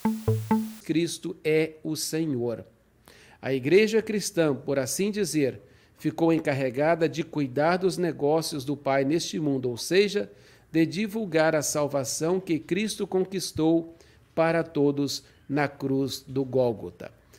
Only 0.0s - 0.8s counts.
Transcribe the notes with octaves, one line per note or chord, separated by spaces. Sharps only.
A3
A2
A3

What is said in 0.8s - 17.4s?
Cristo é o Senhor. A igreja cristã, por assim dizer, ficou encarregada de cuidar dos negócios do Pai neste mundo, ou seja, de divulgar a salvação que Cristo conquistou para todos na cruz do Gólgota.